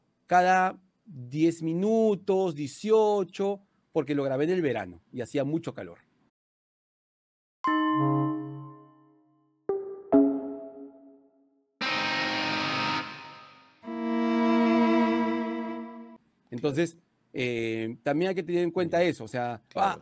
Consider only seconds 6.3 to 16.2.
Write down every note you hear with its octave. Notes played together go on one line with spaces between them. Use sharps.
D#4 C6
C#3
G4
C#4 G#4 E5
C4 D#4
A#3 E4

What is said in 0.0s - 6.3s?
cada 10 minutos, 18, porque lo grabé en el verano y hacía mucho calor.